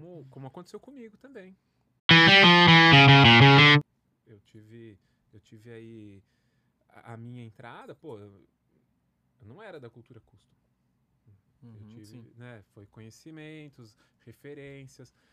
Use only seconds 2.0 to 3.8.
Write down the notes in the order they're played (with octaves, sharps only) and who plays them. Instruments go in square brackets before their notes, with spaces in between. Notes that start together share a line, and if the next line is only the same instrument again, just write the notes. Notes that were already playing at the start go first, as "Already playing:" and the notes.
[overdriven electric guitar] E3
G3
F3
E3
C#3
C#3
A#2
C#3
D3